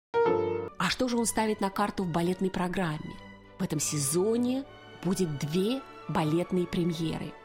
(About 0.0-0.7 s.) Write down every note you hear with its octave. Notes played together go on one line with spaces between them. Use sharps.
A#4
G2 F3 A4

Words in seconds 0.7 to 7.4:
А что же он ставит на карту в балетной программе? В этом сезоне будет две балетные премьеры.